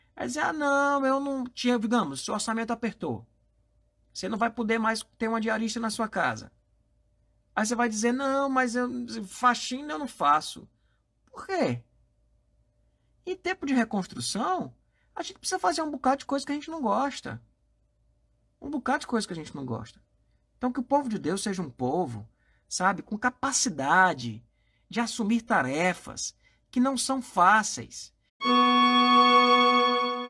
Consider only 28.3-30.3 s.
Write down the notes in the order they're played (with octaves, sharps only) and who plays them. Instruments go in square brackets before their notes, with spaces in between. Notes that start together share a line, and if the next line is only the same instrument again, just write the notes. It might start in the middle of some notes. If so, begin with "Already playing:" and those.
[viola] B3 C#6